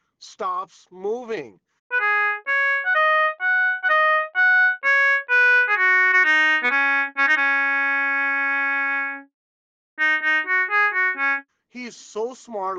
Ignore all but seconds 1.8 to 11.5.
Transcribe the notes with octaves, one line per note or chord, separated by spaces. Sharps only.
B4
G#4
C#5
F#5
D#5
F#5
F#5
D#5
F#5
C#5
B4
G#4
F#4
F#4
D#4
B3
C#4
C#4
D#4
C#4
D#4
D#4
F#4
G#4
F#4
C#4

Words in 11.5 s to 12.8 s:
He's so smart.